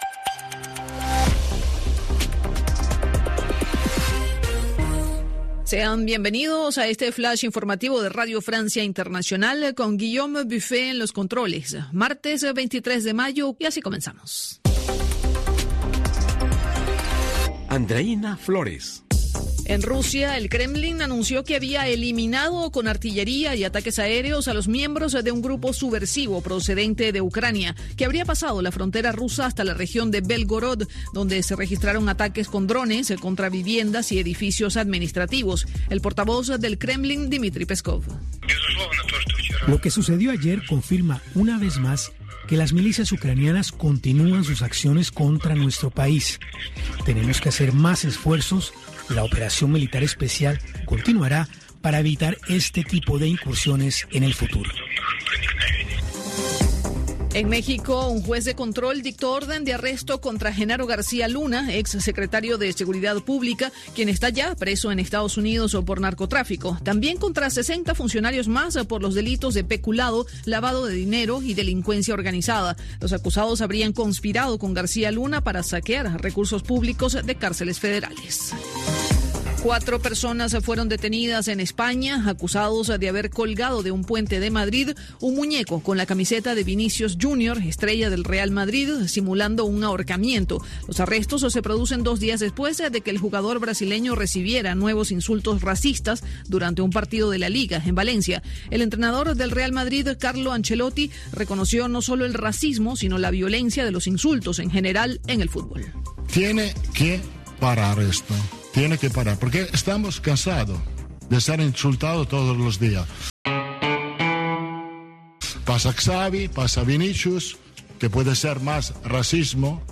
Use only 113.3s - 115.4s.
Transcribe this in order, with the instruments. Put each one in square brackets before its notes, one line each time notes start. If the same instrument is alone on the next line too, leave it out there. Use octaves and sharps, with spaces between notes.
[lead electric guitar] C#3
D3
E3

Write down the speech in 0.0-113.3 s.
Sean bienvenidos a este flash informativo de Radio Francia Internacional con Guillaume Buffet en los controles. Martes 23 de mayo y así comenzamos. Andreina Flores. En Rusia, el Kremlin anunció que había eliminado con artillería y ataques aéreos a los miembros de un grupo subversivo procedente de Ucrania, que habría pasado la frontera rusa hasta la región de Belgorod, donde se registraron ataques con drones contra viviendas y edificios administrativos. El portavoz del Kremlin, Dmitry Peskov. Lo que sucedió ayer confirma una vez más que las milicias ucranianas continúan sus acciones contra nuestro país. Tenemos que hacer más esfuerzos la operación militar especial continuará para evitar este tipo de incursiones en el futuro. En México, un juez de control dictó orden de arresto contra Genaro García Luna, ex secretario de Seguridad Pública, quien está ya preso en Estados Unidos por narcotráfico. También contra 60 funcionarios más por los delitos de peculado, lavado de dinero y delincuencia organizada. Los acusados habrían conspirado con García Luna para saquear recursos públicos de cárceles federales. Cuatro personas fueron detenidas en España acusados de haber colgado de un puente de Madrid un muñeco con la camiseta de Vinicius Junior, estrella del Real Madrid, simulando un ahorcamiento. Los arrestos se producen dos días después de que el jugador brasileño recibiera nuevos insultos racistas durante un partido de la Liga en Valencia. El entrenador del Real Madrid, Carlo Ancelotti, reconoció no solo el racismo, sino la violencia de los insultos en general en el fútbol. Tiene que parar esto tiene que parar, porque estamos cansados de ser insultados todos los días.